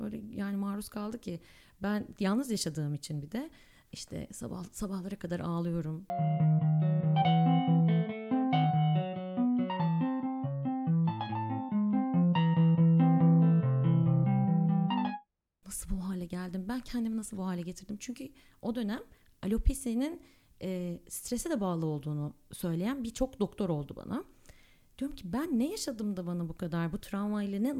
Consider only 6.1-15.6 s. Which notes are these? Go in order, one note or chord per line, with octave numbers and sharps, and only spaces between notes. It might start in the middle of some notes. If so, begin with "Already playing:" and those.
Already playing: F#3 F5
D#3
D#3
D#3
F#3
D#3
G5
E3 F#5
C4
E3
A3
A3
C4
D#3 F#5
D#3
F#3
F#3
B3
F#3
A#5
E3 A5
C4
C4
C#3
C4
E3
A2 A5
G#5
A2
A5
C4
G#3
C4
F3
E3 A#5
E3
E3
C4
E3
A3
C3
E3
C3
G3
E3
G3
B3 A#5
A5
G#5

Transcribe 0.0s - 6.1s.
böyle yani maruz kaldı ki ben yalnız yaşadığım için bir de işte sabah sabahlara kadar ağlıyorum.